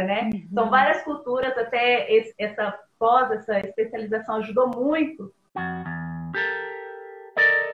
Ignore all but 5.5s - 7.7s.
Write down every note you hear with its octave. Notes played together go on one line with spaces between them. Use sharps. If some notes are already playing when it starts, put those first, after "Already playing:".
F2 F#4
E2
G4 A4 A#4
A4 A#4 D5 D#5